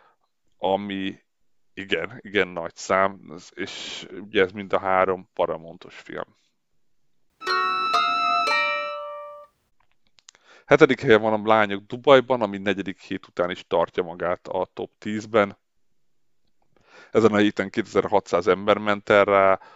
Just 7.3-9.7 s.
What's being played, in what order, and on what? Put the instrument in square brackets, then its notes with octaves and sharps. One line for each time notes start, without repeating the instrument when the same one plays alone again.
[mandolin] F#4 F6 [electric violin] E6
[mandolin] F5 D#6
D5 A#5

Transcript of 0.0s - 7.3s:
ami igen, igen nagy szám, és ugye ez mind a három paramontos film.